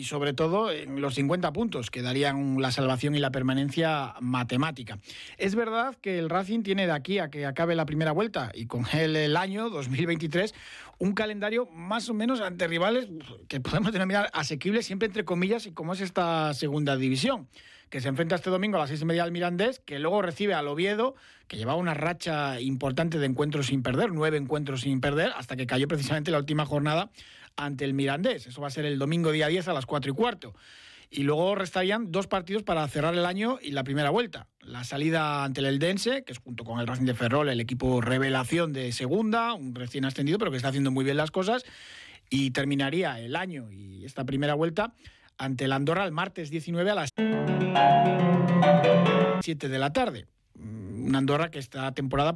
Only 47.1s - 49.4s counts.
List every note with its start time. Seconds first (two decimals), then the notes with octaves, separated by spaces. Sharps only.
47.18 A3
47.32 D2
47.47 F#3
47.61 F#3
47.75 D2 F5 G#5
47.90 D2
48.05 F#3
48.19 F3
48.33 C#3
48.48 F3
48.62 F3 D5 F#5
48.77 C#3
48.84 B4 D5
48.92 F3
49.06 F#3 A4 C#5
49.20 F#3